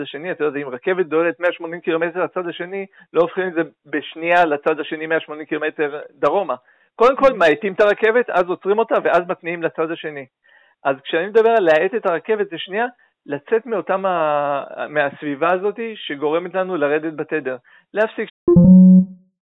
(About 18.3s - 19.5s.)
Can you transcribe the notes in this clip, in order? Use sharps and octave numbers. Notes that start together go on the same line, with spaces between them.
F4
F3
F#3